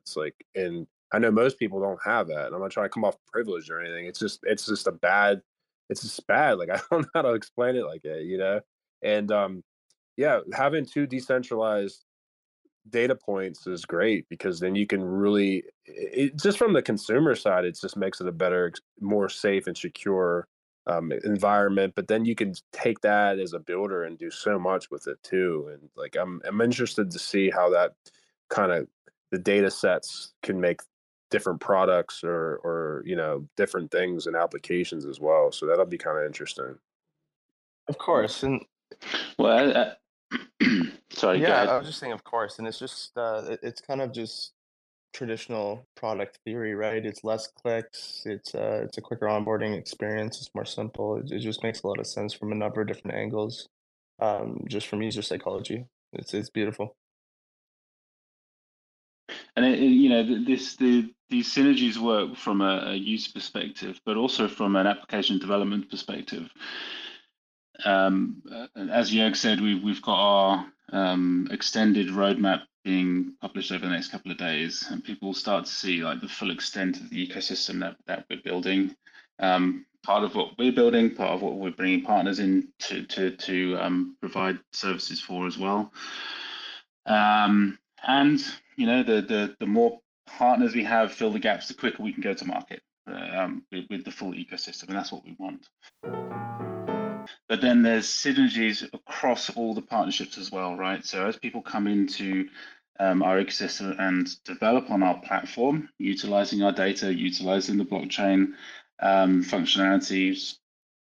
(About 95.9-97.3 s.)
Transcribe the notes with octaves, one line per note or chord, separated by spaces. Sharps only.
B2 F#3 A3 A#4
A4
A#2 G3
A2 F#3 A3
C3 F3 G#3 A4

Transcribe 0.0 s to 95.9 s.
It's like, and I know most people don't have that. And I'm not trying to come off privileged or anything. It's just it's just a bad. It's just bad. Like I don't know how to explain it like that. You know, and um, yeah, having two decentralized data points is great because then you can really it, just from the consumer side it just makes it a better more safe and secure um, environment but then you can take that as a builder and do so much with it too and like i'm i'm interested to see how that kind of the data sets can make different products or or you know different things and applications as well so that'll be kind of interesting. Of course and well uh, Sorry, yeah, I was just saying, of course, and it's just uh, it's kind of just traditional product theory, right? It's less clicks, it's uh, it's a quicker onboarding experience, it's more simple. It, it just makes a lot of sense from a number of different angles, um, just from user psychology. It's it's beautiful. And it, it, you know, this the these synergies work from a, a user perspective, but also from an application development perspective. Um, uh, as Jörg said, we've we've got our um, extended roadmap being published over the next couple of days, and people will start to see like the full extent of the ecosystem that, that we're building. Um, part of what we're building, part of what we're bringing partners in to to to um, provide services for as well. Um, and you know, the the the more partners we have fill the gaps, the quicker we can go to market um, with, with, the full ecosystem, and that's what we want.